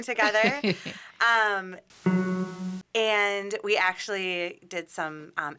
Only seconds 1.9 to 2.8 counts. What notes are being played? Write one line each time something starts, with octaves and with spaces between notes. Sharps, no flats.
F#3